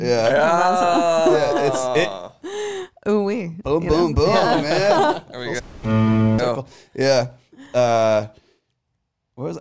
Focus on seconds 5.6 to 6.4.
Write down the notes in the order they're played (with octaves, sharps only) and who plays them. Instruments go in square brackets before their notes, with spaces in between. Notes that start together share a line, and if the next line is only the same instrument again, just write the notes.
[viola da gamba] A2